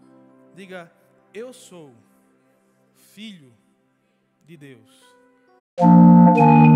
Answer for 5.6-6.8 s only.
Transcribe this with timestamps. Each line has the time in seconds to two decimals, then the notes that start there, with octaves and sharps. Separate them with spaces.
5.80 F3 A#3 D4
6.37 D#3 A#3 D4 G#5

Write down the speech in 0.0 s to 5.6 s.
Diga, eu sou filho de Deus.